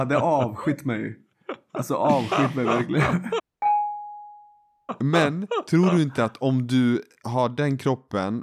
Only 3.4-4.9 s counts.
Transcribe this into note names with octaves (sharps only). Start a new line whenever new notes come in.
G#5